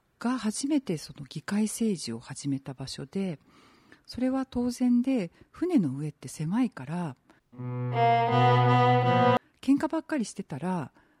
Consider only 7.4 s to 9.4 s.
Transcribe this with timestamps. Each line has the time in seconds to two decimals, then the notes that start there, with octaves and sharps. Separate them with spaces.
7.56 B2
7.93 A#3
8.30 B2 B3
8.67 B3
9.04 A#2 F3 B3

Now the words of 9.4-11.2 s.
喧嘩ばっかりしてたら、